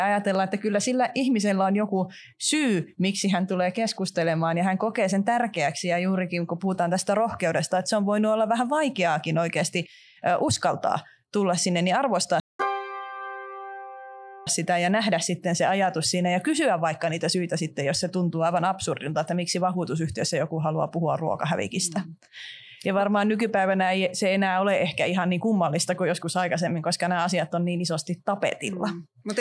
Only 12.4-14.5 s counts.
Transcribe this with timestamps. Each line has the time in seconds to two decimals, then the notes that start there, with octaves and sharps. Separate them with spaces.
12.59 G4 C5 G5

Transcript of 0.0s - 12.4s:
ajatella, että kyllä sillä ihmisellä on joku syy, miksi hän tulee keskustelemaan, ja hän kokee sen tärkeäksi, ja juurikin kun puhutaan tästä rohkeudesta, että se on voinut olla vähän vaikeaakin oikeasti uskaltaa tulla sinne, niin arvostaa